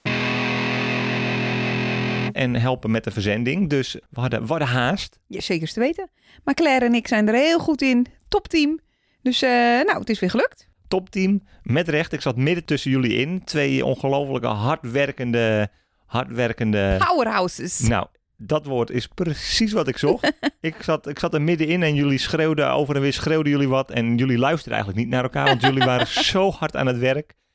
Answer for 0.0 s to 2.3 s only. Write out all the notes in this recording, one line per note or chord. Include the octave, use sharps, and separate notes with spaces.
B2 G#3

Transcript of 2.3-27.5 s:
En helpen met de verzending. Dus we hadden, we hadden haast. Ja, zeker te weten. Maar Claire en ik zijn er heel goed in. Topteam. Dus eh, nou, het is weer gelukt. Topteam, met recht. Ik zat midden tussen jullie in. Twee ongelofelijke hardwerkende, hardwerkende... Powerhouses. Nou, dat woord is precies wat ik zocht. ik, zat, ik zat er middenin en jullie schreeuwden over en weer schreeuwden jullie wat. En jullie luisterden eigenlijk niet naar elkaar, want jullie waren zo hard aan het werk.